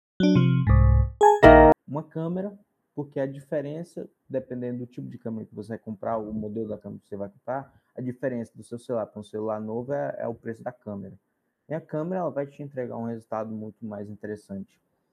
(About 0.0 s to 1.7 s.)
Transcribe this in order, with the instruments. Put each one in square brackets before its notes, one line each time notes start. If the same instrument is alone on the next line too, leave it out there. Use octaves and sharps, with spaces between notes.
[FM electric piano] F#3 D4
C3 F3
C2 G#2
G#4 G#5 A5
[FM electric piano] A#1 A#6 [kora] D#3 A#3 E5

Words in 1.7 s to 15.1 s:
uma câmera, porque a diferença, dependendo do tipo de câmera que você vai comprar, o modelo da câmera que você vai comprar, a diferença do seu celular para um celular novo é, é, o preço da câmera. E a câmera ela vai te entregar um resultado muito mais interessante.